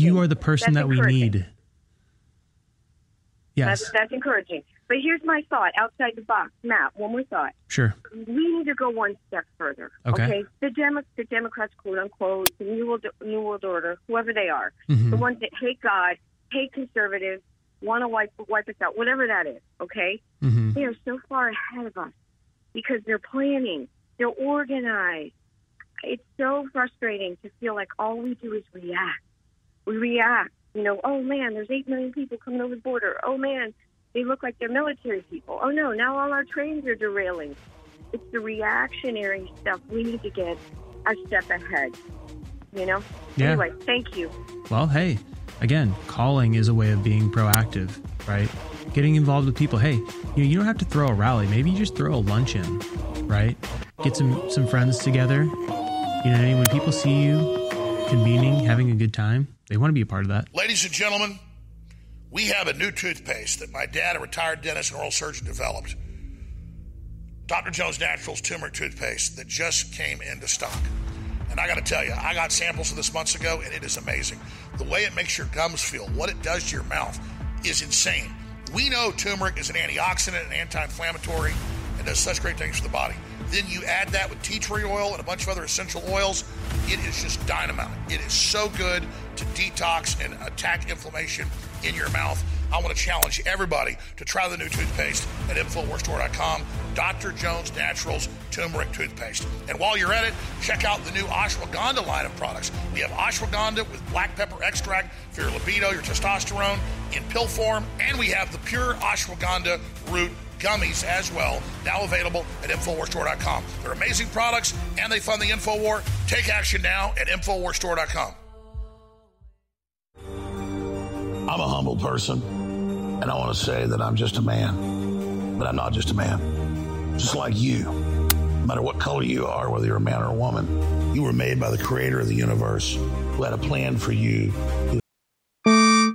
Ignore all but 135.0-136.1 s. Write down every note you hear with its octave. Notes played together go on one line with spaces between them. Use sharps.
A3 D#4 D6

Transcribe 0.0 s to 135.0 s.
You are the person That's that we need. Yes. That's that's encouraging. But here's my thought outside the box. Matt, one more thought. Sure. We need to go one step further. Okay. The Demo- the Democrats, quote unquote, the New World, New World Order, whoever they are, Mhm. the ones that hate God, hate conservatives, want to wipe wipe us out, whatever that is. Okay. Mhm. They are so far ahead of us because they're planning, they're organized. It's so frustrating to feel like all we do is react. We react. You know, oh man, there's eight million people coming over the border. Oh man, they look like they're military people. Oh no, now all our trains are derailing. It's the reactionary stuff. We need to get a step ahead. You know. Yeah. Anyway, thank you. Well, hey, again, calling is a way of being proactive, right? Getting involved with people. Hey, you know, you don't have to throw a rally. Maybe you just throw a luncheon, right? Get some some friends together. You know, when people see you convening, having a good time, they want to be a part of that. Ladies and gentlemen, we have a new toothpaste that my dad, a retired dentist and oral surgeon, developed. Dr. Jones Naturals turmeric toothpaste that just came into stock. And I got to tell you, I got samples of this months ago, and it is amazing. The way it makes your gums feel, what it does to your mouth, is insane. We know turmeric is an antioxidant and anti-inflammatory, and does such great things for the body. Then you add that with tea tree oil and a bunch of other essential oils. It is just dynamite. It is so good to detox and attack inflammation in your mouth. I want to challenge everybody to try the new toothpaste at InfoWarsStore.com. Dr. Jones Naturals Turmeric Toothpaste. And while you're at it, check out the new ashwagandha line of products. We have ashwagandha with black pepper extract for your libido, your testosterone in pill form, and we have the pure ashwagandha root gummies as well, now available at InfoWarsStore.com. They're amazing products and they fund the InfoWar. Take action now at InfoWarsStore.com. I'm a humble person, and I want to say that I'm just a man, but I'm not just a man. Just like you, no matter what color you are, whether you're a man or a woman, you were made by the creator of the universe who had a plan for you, who